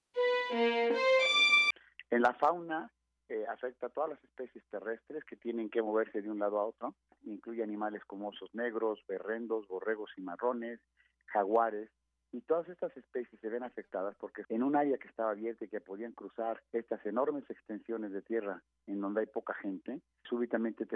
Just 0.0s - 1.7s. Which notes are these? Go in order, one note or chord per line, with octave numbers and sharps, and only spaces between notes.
B4
A#3
C5
D6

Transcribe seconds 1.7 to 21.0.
En la fauna eh, afecta a todas las especies terrestres que tienen que moverse de un lado a otro. Incluye animales como osos negros, berrendos, borregos y marrones, jaguares, y todas estas especies se ven afectadas porque en un área que estaba abierta y que podían cruzar estas enormes extensiones de tierra en donde hay poca gente, súbitamente te